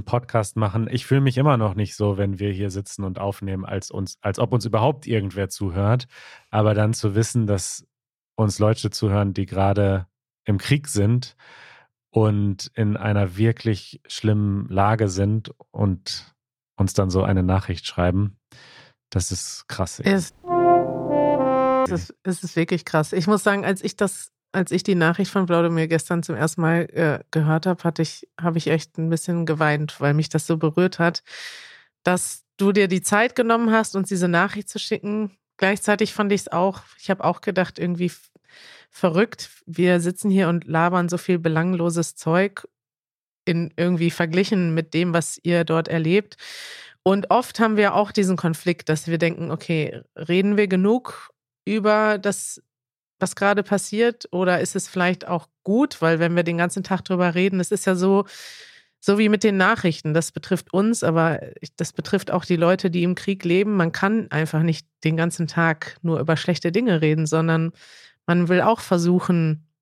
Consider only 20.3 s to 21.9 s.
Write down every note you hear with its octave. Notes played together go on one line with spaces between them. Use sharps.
E2 C3 F3 F4
D4
C4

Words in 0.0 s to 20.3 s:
Podcast machen. Ich fühle mich immer noch nicht so, wenn wir hier sitzen und aufnehmen, als uns, als ob uns überhaupt irgendwer zuhört. Aber dann zu wissen, dass uns Leute zuhören, die gerade im Krieg sind und in einer wirklich schlimmen Lage sind und uns dann so eine Nachricht schreiben, das ist krass. Es